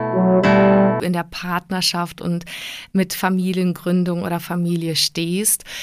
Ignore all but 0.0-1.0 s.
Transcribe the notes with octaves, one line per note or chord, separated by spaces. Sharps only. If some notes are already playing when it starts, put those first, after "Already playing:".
Already playing: B2 A3 E4
F#3
B2 G3 A3 E4